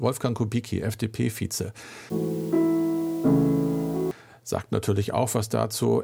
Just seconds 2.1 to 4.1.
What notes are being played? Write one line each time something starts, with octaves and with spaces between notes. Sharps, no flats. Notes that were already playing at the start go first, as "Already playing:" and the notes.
Already playing: G#2 E3 A3 F#4
E4
C#2 C#3 E3 A3
F#4